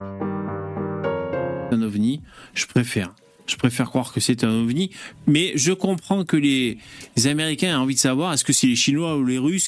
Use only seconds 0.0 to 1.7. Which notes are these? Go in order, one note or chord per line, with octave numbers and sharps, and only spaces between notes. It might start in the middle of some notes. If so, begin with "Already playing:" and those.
Already playing: G2
D#3 G3
G2
D#3 G3
F2 A#4 C#5
C#3 F3 C5